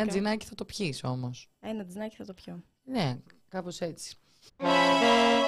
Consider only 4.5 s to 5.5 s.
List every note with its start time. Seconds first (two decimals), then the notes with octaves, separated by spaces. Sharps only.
4.63 F3 C#4 E5 B5
5.01 A#3